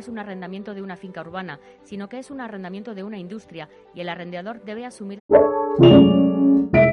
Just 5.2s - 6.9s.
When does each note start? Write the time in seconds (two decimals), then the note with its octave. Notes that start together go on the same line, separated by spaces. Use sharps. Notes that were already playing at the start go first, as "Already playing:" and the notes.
5.29 D4 G#4 A4 C#5
5.78 E2 C3 F4 G#4 D5 F7
5.90 F#3 G#3 A3 C#4 D5
6.73 F1 C2 G#3 E5 B6 D7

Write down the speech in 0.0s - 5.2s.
es un arrendamiento de una finca urbana, sino que es un arrendamiento de una industria y el arrendador debe asumir